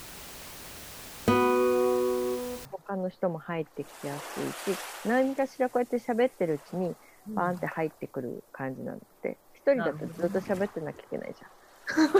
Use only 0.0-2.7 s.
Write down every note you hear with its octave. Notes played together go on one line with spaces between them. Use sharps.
B3 F#4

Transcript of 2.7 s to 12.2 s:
他の人も入ってきやすいし、何かしらこうやって喋ってるうちに、バーンって入ってくる感じなんで、一人だとずっと喋ってなきゃいけないじ